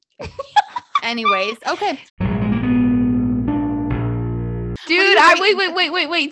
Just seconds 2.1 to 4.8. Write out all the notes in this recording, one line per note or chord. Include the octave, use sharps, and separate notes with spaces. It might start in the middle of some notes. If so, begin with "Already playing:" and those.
A#1 G#2 F#3
F#3
G#3
A#3
B3
D4
A#1 A#2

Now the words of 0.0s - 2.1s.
Anyways, okay.